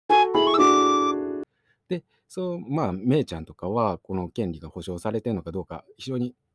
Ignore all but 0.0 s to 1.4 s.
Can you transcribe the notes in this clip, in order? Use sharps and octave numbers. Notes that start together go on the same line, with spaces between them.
F#4 A4 G#5
E4 G#4 B5
C#6
E6
D4 F#4 D6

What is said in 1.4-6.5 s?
でそうまあめいちゃんとかはこの権利が保障されてるのかどうか非常に